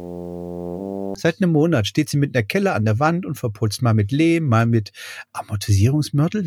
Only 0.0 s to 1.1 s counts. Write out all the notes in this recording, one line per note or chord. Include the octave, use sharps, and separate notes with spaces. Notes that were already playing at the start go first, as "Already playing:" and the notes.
Already playing: F2
G2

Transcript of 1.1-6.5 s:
Seit einem Monat steht sie mit einer Kelle an der Wand und verputzt mal mit Lehm, mal mit Amortisierungsmörtel.